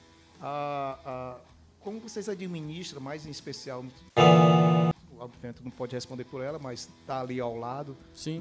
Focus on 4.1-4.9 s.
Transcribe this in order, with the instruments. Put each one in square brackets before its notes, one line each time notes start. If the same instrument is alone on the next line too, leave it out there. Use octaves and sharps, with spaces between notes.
[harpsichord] A#2 D3 E3 B3